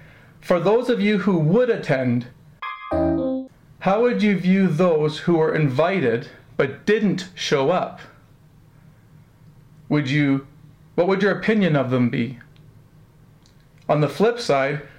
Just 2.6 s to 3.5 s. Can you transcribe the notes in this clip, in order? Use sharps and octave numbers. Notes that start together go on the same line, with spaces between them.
C6 D6 D#6 G#6
E2 C#4 E4 D#5 G5
C4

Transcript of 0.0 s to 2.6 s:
For those of you who would attend,